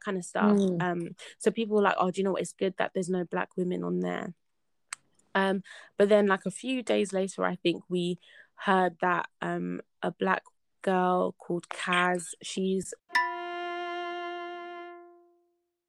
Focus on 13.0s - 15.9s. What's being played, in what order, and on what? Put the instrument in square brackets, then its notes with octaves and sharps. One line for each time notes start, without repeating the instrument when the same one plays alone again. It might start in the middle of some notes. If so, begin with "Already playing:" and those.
[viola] F4 [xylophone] B5 A6 B6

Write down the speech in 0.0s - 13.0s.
kind of stuff. Mm. um so people were like oh do you know what? It's good that there's no black women on there. Um but then like a few days later i think we heard that um a black girl called kaz she's